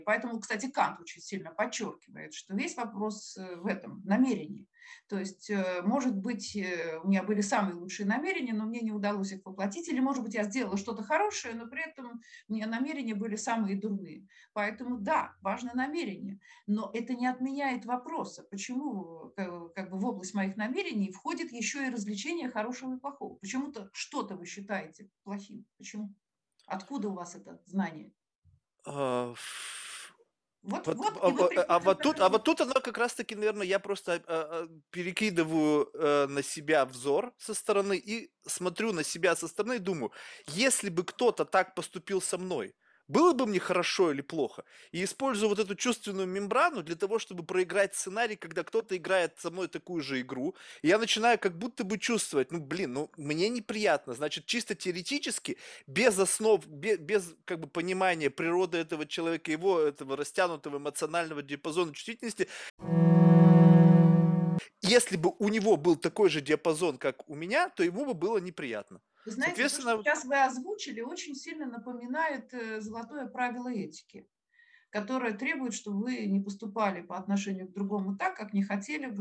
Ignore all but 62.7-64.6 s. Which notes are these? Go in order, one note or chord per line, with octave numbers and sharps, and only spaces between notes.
E3 F#3